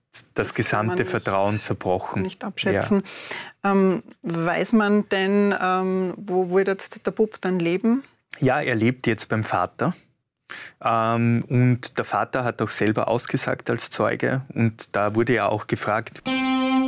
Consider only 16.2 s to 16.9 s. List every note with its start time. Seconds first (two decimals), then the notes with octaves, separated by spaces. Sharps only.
16.27 C4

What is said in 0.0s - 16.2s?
das, das gesamte Vertrauen nicht, zerbrochen. Nicht abschätzen. Ja. Ähm, weiß man denn, ähm, wo wird jetzt der Bub dann leben? Ja, er lebt jetzt beim Vater. Ähm, und der Vater hat auch selber ausgesagt als Zeuge. Und da wurde er auch gefragt,